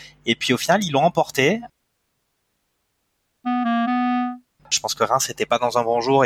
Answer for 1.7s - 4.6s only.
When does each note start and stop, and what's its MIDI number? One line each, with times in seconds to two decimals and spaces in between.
3.46 3.60 59
3.65 3.86 58
3.87 4.33 59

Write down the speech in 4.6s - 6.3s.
Je pense que Reims n'était pas dans un bon jour.